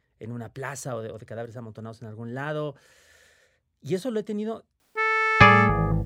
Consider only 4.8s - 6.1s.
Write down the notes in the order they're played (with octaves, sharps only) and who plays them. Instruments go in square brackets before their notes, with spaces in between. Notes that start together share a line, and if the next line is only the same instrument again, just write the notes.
[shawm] A4
[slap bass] A2 G3 A3 [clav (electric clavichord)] G#4 D5
[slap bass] G#1 E3